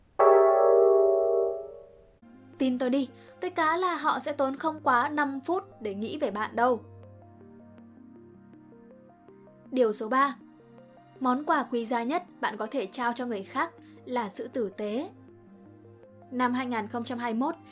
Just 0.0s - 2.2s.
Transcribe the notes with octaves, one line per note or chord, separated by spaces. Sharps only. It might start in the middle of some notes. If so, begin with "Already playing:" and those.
G4 G#4 A#4 C#5 D5 E5